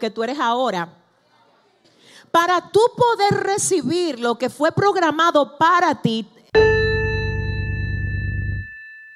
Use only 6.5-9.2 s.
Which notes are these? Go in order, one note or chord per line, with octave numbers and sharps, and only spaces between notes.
G1 C#2 A4 A6 E7